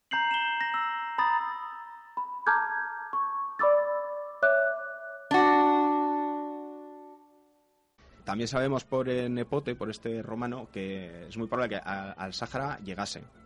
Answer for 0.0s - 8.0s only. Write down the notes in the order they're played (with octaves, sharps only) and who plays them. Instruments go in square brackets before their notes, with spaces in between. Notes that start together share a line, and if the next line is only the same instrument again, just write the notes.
[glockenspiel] A#5 G6 C7 F#7
E7 G7
A#6
E6
A#5 B5 D#6 A6
[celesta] B5
A5 A#5 D6 F6 G6 G#6
C#6
D5 B5 D6 E6 A6
C#5 E5 D6 F#6
[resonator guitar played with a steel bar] D4 F#4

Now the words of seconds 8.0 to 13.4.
También sabemos por Nepote, por este romano, que es muy probable que al Sáhara llegase,